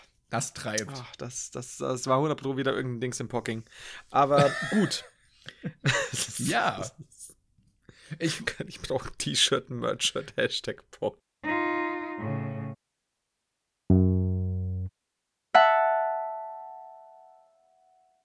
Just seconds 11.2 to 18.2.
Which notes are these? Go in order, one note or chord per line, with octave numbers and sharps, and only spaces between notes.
D#4 F4
A2 C#3
F#2
E5 F#5 A5